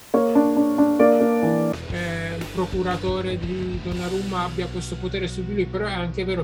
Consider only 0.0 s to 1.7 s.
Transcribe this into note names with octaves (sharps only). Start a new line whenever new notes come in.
A#3 C#5
D4
D4
D4
A#3 D5
A#3
E3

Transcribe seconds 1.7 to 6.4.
eh, il procuratore di Donnarumma abbia questo potere su di lui però è anche vero